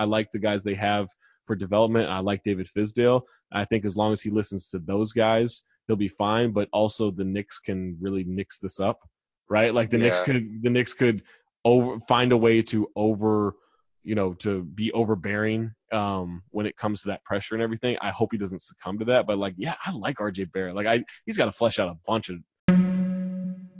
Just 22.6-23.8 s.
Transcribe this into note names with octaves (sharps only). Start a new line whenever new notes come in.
F#3